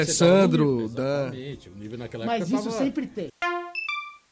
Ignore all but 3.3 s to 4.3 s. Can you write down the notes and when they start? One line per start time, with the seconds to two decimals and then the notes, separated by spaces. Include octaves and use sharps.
3.42 F4
3.75 E7
3.88 D6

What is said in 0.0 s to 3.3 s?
no Sandro, Dan. Exatamente. O nível naquela Mas isso sempre tem.